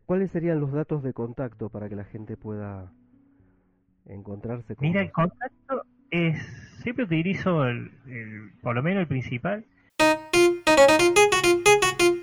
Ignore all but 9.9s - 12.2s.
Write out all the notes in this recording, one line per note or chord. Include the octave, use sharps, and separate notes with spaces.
D#4
F4
D#4
C#4
D#4
F4
G#4
F#4
F4
G#4
F#4
F4